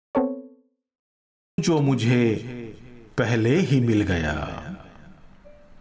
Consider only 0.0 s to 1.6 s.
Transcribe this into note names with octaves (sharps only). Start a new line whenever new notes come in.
B3 C4 A4 C#5